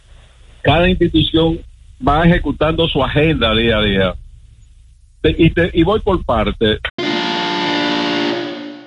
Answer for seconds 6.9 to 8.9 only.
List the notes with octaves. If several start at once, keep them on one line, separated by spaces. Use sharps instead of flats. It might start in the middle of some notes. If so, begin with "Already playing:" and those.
D4 F4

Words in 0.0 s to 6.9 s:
cada institución va ejecutando su agenda día a día. Y, te- y voy por parte.